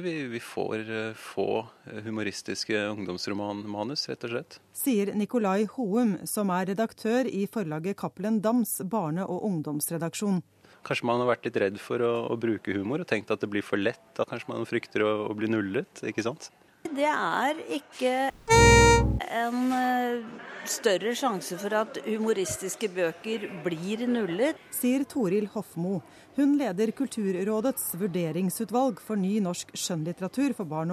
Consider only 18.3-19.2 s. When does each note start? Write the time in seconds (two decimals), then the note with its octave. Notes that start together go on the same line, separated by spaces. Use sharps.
18.50 B1 G#2 A#4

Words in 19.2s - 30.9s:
en eh, større sjanse for at humoristiske bøker blir nullet. Sier Toril Hofmo. Hun leder Kulturrådets vurderingsutvalg for ny norsk skjønnlitteratur for barn